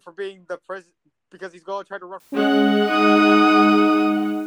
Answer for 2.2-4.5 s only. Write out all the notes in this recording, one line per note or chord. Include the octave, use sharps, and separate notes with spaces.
G#3 C#4 F#5
D#4 D#6